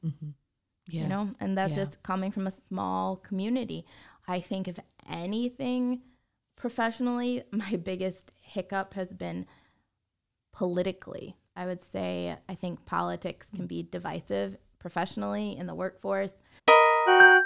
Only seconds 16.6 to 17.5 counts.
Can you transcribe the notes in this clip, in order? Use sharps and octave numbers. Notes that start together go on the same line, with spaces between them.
A#4 D#5 B5
F#4 G5 F#6
G6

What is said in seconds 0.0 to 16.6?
Mm-hmm. Yeah. You know, and that's yeah. just coming from a small community. I think if anything, professionally, my biggest hiccup has been politically. I would say I think politics can be divisive professionally in the workforce.